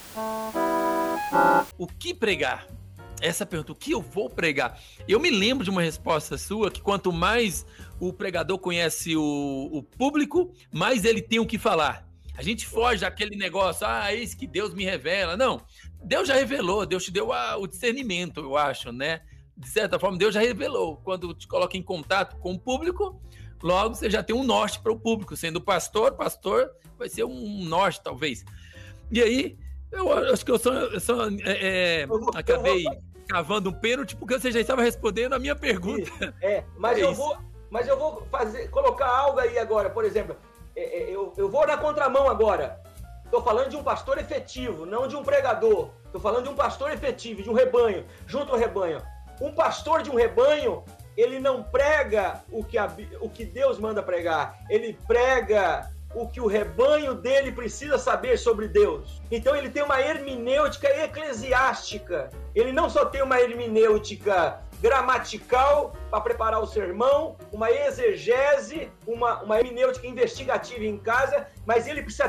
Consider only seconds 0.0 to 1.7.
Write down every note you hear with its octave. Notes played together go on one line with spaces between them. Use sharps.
A3
G3 B3 E4
G#5
E3 F3 G3 C#4 D4